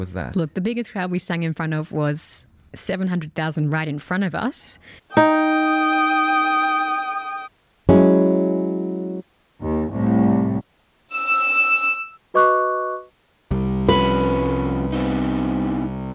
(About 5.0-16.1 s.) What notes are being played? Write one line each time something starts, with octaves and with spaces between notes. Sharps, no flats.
D#4 G5 D#6
F#3 G#3 C#4 E4
D#2
C2 A2
E6
F#4 B4 D#5 C#6 D6 F#6
C2 G3
F3 C#4 B4
B3 C4 D#4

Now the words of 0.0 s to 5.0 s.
was that? Look, the biggest crowd we sang in front of was 700,000 right in front of us